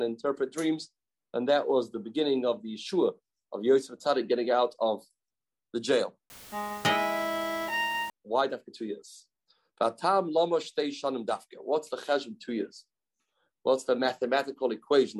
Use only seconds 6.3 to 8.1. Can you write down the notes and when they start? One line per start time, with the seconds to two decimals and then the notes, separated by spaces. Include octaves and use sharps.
6.52 G#3
6.85 G#3 E4 D#5
7.70 A#5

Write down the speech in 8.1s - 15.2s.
Why after two years? What's the chesed two years? What's the mathematical equation